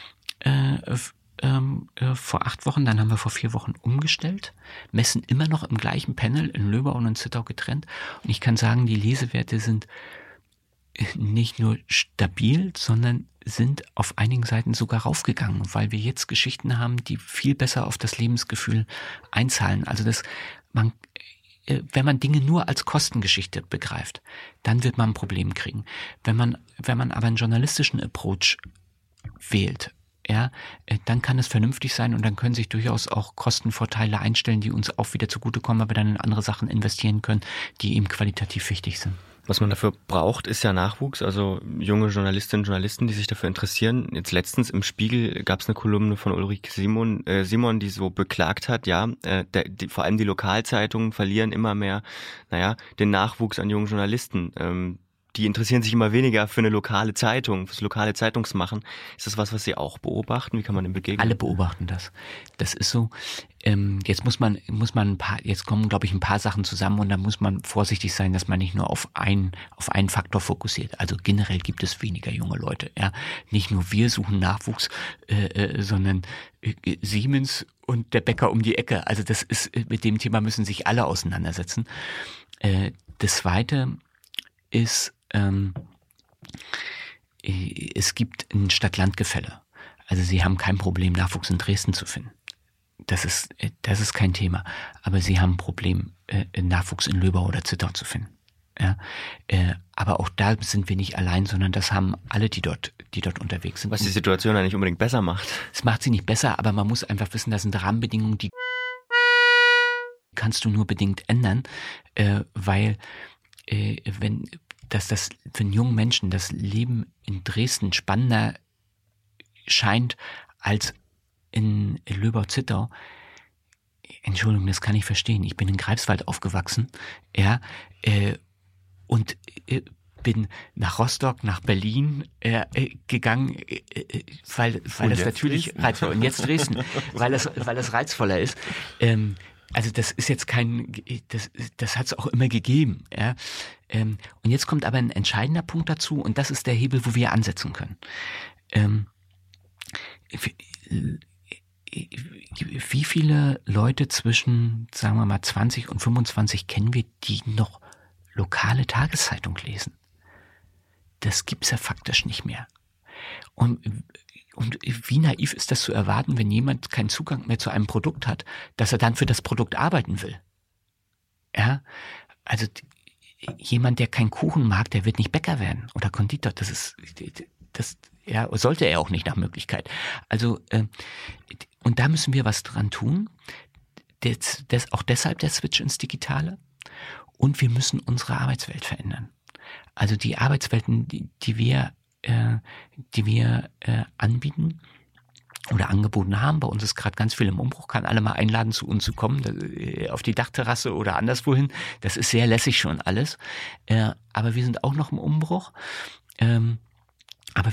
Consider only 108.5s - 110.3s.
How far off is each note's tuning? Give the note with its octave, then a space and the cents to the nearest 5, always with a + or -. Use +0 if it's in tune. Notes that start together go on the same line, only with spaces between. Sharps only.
B4 +25
B4 -35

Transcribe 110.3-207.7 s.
kannst du nur bedingt ändern, äh, weil äh, wenn dass das für einen jungen Menschen das Leben in Dresden spannender scheint als in Löbau-Zittau. Entschuldigung, das kann ich verstehen. Ich bin in Greifswald aufgewachsen, ja, äh, und äh, bin nach Rostock, nach Berlin äh, gegangen, äh, äh weil, weil das natürlich reizvoll und jetzt Dresden, weil das, weil das reizvoller ist. Ähm, also das ist jetzt kein, das, das hat es auch immer gegeben. Ja? Ähm, und jetzt kommt aber ein entscheidender Punkt dazu und das ist der Hebel, wo wir ansetzen können. Ähm, wie viele Leute zwischen, sagen wir mal, 20 und 25 kennen wir, die noch lokale Tageszeitung lesen? Das gibt's ja faktisch nicht mehr. Und und wie naiv ist das zu erwarten, wenn jemand keinen Zugang mehr zu einem Produkt hat, dass er dann für das Produkt arbeiten will? Ja, also jemand, der keinen Kuchen mag, der wird nicht Bäcker werden oder Konditor. Das ist, das, ja, sollte er auch nicht nach Möglichkeit. Also, äh, und da müssen wir was dran tun. des, des, auch deshalb der Switch ins Digitale. Und wir müssen unsere Arbeitswelt verändern. Also die Arbeitswelten, die, die wir, äh, die wir äh, anbieten, oder angeboten haben. Bei uns ist gerade ganz viel im Umbruch, kann alle mal einladen, zu uns zu kommen, äh, auf die Dachterrasse oder anderswohin. Das ist sehr lässig schon alles. Äh, aber wir sind auch noch im Umbruch. Ähm, aber